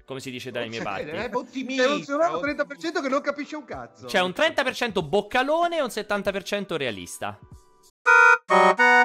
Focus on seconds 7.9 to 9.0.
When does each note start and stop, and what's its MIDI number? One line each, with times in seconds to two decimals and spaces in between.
8.07 8.34 70
8.07 8.34 71
8.07 8.34 87
8.50 8.71 54
8.50 8.71 55
8.50 8.71 75
8.50 8.71 85
8.79 9.02 59
8.79 9.02 78
8.79 9.02 82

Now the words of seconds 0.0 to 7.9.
come si dice dalle mie parti. È ottimista. un sonoro 30% che non capisce un cazzo. C'è un 30% boccalone e un 70% realista.